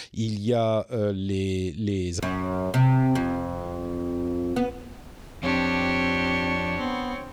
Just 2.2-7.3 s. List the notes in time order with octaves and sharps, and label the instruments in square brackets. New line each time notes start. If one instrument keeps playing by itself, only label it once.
[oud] F#2
C3
F2
B3
[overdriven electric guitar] F2 [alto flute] C4 [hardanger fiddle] D4 G4 [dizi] C#5
[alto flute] B3 [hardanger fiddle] C4